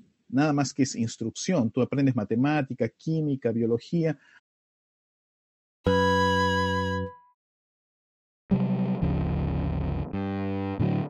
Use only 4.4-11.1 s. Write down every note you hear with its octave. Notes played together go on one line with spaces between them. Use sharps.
F#2 B4 B5 G#6
C3 F#3 G3
G1 D2 C#3 F3
G2
A2 D3 F3 F#3